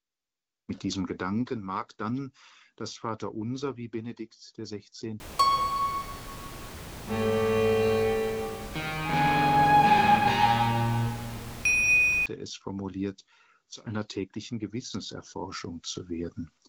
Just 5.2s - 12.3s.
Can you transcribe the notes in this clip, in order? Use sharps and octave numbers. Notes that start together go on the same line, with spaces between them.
C#6
G#2 A3 G4 C#5
D#3
E2 D3 G#5
A2 G3
A#2 A#4 A#5
D#7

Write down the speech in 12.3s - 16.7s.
es formuliert, zu einer täglichen Gewissenserforschung zu werden,